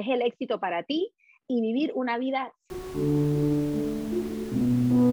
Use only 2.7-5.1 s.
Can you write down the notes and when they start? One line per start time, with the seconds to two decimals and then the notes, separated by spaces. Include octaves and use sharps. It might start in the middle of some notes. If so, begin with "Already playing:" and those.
Already playing: F#4
2.94 D3
3.34 D4
3.73 A3
4.12 F#4
4.51 B2
4.90 B3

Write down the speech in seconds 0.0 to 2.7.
es el éxito para ti y vivir una vida